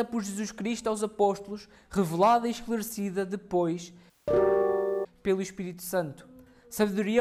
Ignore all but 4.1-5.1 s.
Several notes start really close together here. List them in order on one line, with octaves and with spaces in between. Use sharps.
D5 A#4 F#4 G4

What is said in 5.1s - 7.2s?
pelo Espírito Santo. Sabedoria